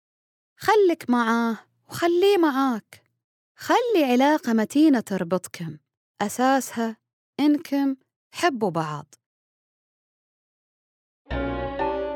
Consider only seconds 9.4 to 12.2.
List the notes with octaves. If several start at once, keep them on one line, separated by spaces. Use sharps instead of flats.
B1 A#2 C#4 F4
D4 E4 G4 A5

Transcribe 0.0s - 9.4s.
خلك معاه وخليه معاك. خلي علاقة متينة تربطكم. أساسها إنكم حبوا بعض